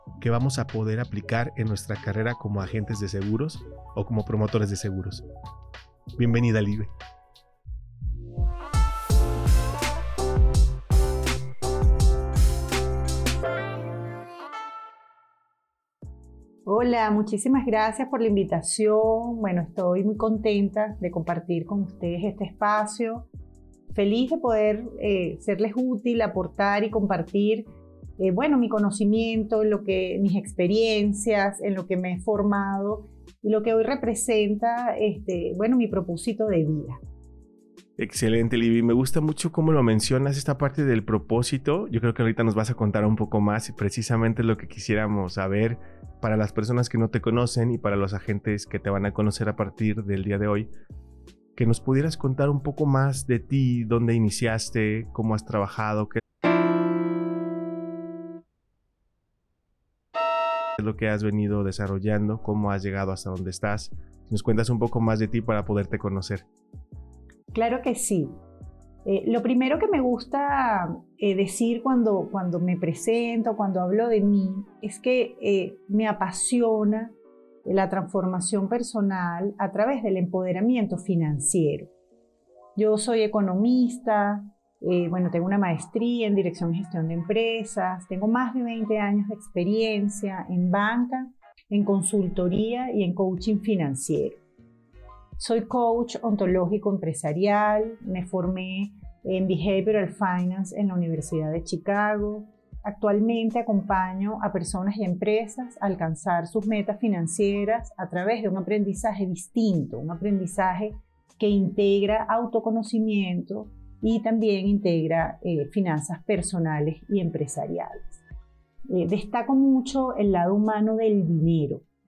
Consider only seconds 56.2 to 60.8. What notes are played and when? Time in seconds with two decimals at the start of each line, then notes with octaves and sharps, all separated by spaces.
56.44 F3 D4 E4
60.15 E5 A#5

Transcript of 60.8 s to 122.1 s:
es lo que has venido desarrollando, cómo has llegado hasta donde estás. Nos cuentas un poco más de ti para poderte conocer. Claro que sí. Eh, lo primero que me gusta eh, decir cuando, cuando me presento, cuando hablo de mí, es que eh, me apasiona la transformación personal a través del empoderamiento financiero. Yo soy economista, bueno, tengo una maestría en dirección y gestión de empresas, tengo más de 20 años de experiencia en banca, en consultoría y en coaching financiero. Soy coach ontológico empresarial, me formé en Behavioral Finance en la Universidad de Chicago. Actualmente acompaño a personas y empresas a alcanzar sus metas financieras a través de un aprendizaje distinto, un aprendizaje que integra autoconocimiento, y también integra eh, finanzas personales y empresariales. Eh, destaco mucho el lado humano del dinero.